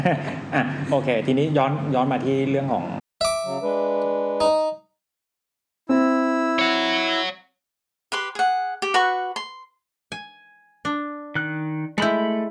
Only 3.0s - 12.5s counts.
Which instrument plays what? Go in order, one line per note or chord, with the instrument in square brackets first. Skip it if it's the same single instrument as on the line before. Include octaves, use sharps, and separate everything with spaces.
[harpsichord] E5 D6
[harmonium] C#3 F#3
G#3 D4 B4
[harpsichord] D#4
[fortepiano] C4 [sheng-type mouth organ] E4 E6
[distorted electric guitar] C#5 F#5
[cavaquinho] G4 B4 C6
G#4 F#5
G4
F#4 B4 B5 C#6
C6
[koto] G#5
D4
[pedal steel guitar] D#3 F#6
[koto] G#3 E4 [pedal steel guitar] A3 B5 G6